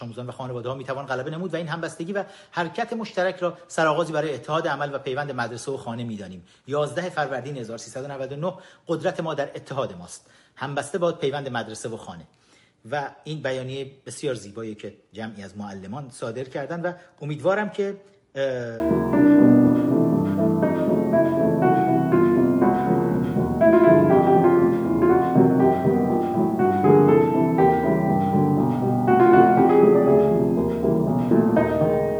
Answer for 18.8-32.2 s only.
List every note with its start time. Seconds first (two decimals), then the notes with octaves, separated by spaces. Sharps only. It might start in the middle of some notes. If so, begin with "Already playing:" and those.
Already playing: D#2 E4
18.89 C#3 F#3 A#3
19.13 C2 D4
19.38 B2 G3 B3
19.64 F2
19.88 C3 E3 A3
20.12 G2
20.38 E3 A3
20.62 F2 D#4
20.87 C#3 F#3 A3
21.12 F#1 E4
21.37 F2 C#3 E3 A3
21.62 C2 F#4
21.87 C3 E3
22.12 G1 F4
22.36 F2 C3
22.61 C#2 F#4
22.86 C#3 F3 A#3
23.11 E1
23.36 D#2 D#3 F#3
23.61 A1 E4
23.73 F4
23.83 G2 D3 F3 G#3 E4
24.10 F2 G4
24.27 G4
24.35 C#3 F3
24.44 F4
24.60 F1
24.84 E2 C#3
25.02 F4
25.09 F2 F#4
25.35 C3 D#3 F#3
25.60 F#2 G4
25.85 D#3 G3 B3
26.10 A#1
26.34 A2 F#3
26.59 G2 F#4
26.83 D3 F3 A#3 G#4
27.08 C2 A4
27.34 C3 E3
27.58 D#2 G4
27.83 C#3 E3 G3
28.08 G2
28.33 D3 F#3 A#3
28.57 B1
28.82 B2 G3
29.07 F1 F#4
29.20 F4
29.32 F2 C3 F3 A3 F#4
29.57 F2 G4
29.69 G#4
29.82 C#3 F#3 A3 G#4
29.95 D5
30.07 D2 G#4
30.31 C3 F3
30.57 D#2
30.81 C#3 E3 G3 A#3
31.07 B1
31.31 A#2 F#3 A3
31.56 D#2 D#4
31.81 D#3 G#3